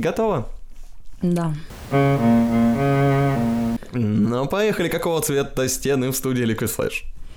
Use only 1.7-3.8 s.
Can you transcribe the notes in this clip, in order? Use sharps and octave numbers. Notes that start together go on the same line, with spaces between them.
C#3
A#2
A#2
C#3
A#2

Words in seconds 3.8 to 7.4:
Ну, поехали. Какого цвета стены в студии Liquid Flash?